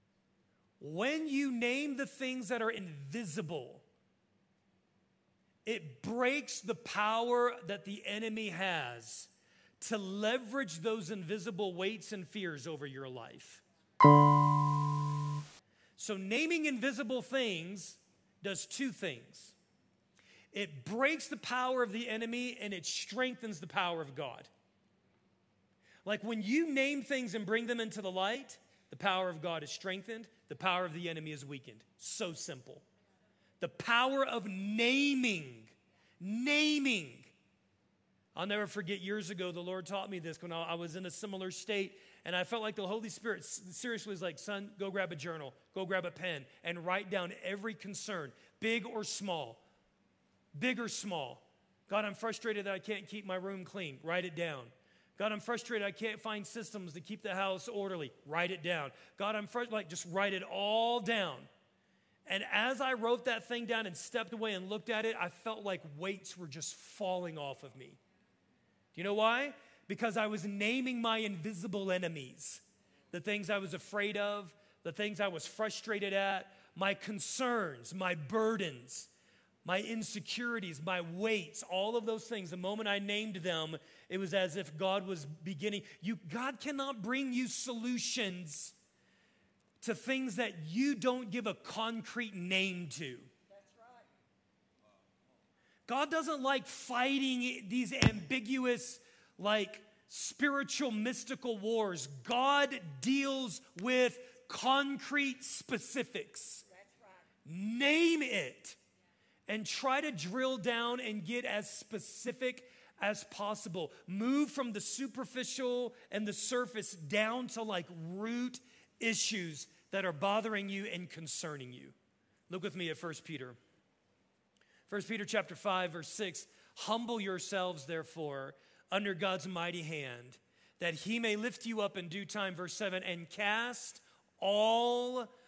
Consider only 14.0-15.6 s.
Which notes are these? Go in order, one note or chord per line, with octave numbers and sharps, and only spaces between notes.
D3 B5 C6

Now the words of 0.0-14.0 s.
When you name the things that are invisible, it breaks the power that the enemy has to leverage those invisible weights and fears over your life.